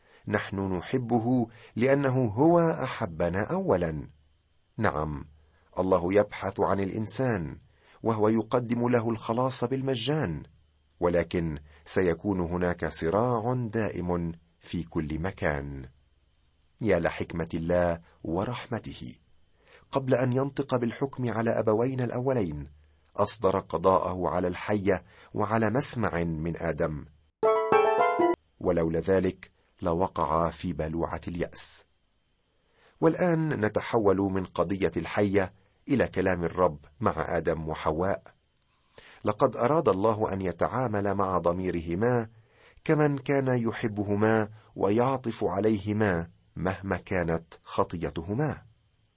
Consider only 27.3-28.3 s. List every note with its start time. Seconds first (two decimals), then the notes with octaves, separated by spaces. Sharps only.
27.43 A4 E5 C#6
27.56 B5
27.72 G#4 A4 G5 A5 C#6 E6
27.85 E5 A5
27.98 B4 F5 C6
28.19 E4 F4 B5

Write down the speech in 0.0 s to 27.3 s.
نحن نحبه لأنه هو أحبنا اولا. نعم الله يبحث عن الإنسان وهو يقدم له الخلاص بالمجان ولكن سيكون هناك صراع دائم في كل مكان. يا لحكمة الله ورحمته. قبل أن ينطق بالحكم على أبوينا الأولين أصدر قضاءه على الحية وعلى مسمع من آدم